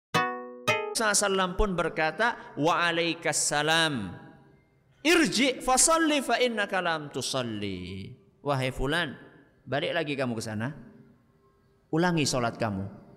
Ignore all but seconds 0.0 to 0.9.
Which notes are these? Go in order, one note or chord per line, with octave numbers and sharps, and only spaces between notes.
B3 F#4
G#4 A4 D#5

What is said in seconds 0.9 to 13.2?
SAW pun berkata Waalaikumsalam Irji fasalli fa innaka lam tusalli Wahai fulan Balik lagi kamu ke sana Ulangi sholat kamu